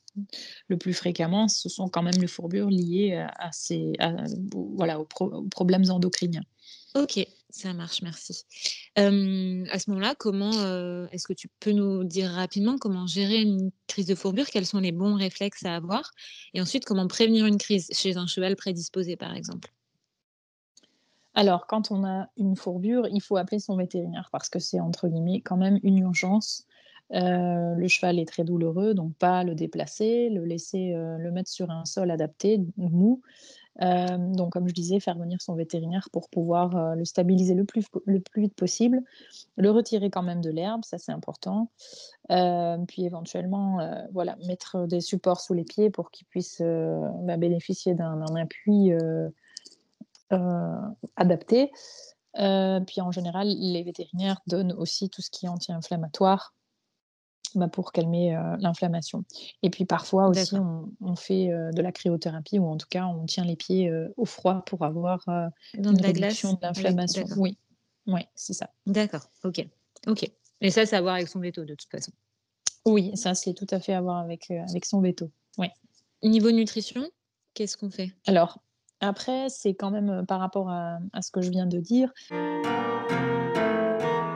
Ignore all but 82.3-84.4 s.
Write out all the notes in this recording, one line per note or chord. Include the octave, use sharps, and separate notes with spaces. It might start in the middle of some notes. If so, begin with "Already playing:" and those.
Already playing: F3 D4 A#4
A#2 G3 B3
F2 C3 F3 A#3
G#2 F3 A3 C4 E4
E3 G#3 B3 A#4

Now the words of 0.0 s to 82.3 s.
le plus fréquemment, ce sont quand même les fourbures liées à, ces, voilà, aux problèmes endocriniens. Ok, ça marche, merci. à ce moment-là, comment est-ce que tu peux nous dire rapidement comment gérer une crise de fourbure? Quels sont les bons réflexes à avoir? Et ensuite, comment prévenir une crise chez un cheval prédisposé, par exemple? Alors, quand on a une fourbure, il faut appeler son vétérinaire parce que c'est entre guillemets quand même une urgence. le cheval est très douloureux, donc pas le déplacer, le laisser le mettre sur un sol adapté, mou, euh, donc, comme je disais, faire venir son vétérinaire pour pouvoir euh, le stabiliser le plus, le plus vite possible, le retirer quand même de l'herbe, ça c'est important. Euh, puis éventuellement, voilà, mettre des supports sous les pieds pour qu'il puisse bah, bénéficier d'un appui adapté. puis en général, les vétérinaires donnent aussi tout ce qui est anti-inflammatoire bah, pour calmer euh, l'inflammation. Et puis parfois aussi, on, fait euh, de la cryothérapie ou en tout cas, on tient les pieds euh, au froid pour avoir Dans une de réduction de l'inflammation. Oui, oui, c'est ça. D'accord, ok. ok. Et ça, c'est à voir avec son veto de toute façon? Oui, ça, c'est tout à fait à voir avec, avec son veto. Oui. Niveau nutrition, qu'est-ce qu'on fait? Alors, après, c'est quand même euh, par rapport à, ce que je viens de dire,